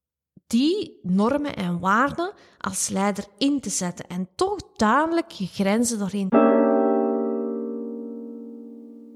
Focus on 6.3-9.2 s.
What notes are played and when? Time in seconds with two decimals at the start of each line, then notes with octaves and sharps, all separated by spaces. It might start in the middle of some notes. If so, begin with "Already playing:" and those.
6.32 A#3 C#4 D4 G4 E5